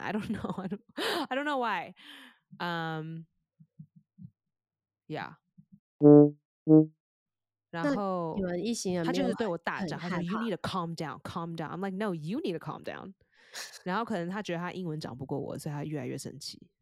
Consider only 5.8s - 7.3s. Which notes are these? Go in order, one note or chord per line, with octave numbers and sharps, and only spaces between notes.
D3
D#3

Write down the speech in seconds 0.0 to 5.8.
I don't don't I don't know why。嗯，Yeah，